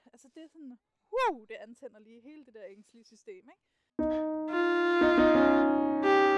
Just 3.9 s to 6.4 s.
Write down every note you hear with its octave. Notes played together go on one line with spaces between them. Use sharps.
D#4
F4
D#4
D#4
C#4
G4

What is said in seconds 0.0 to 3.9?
Altså det er sådan, wow, det antænder lige hele det der ængstlige system, ikke?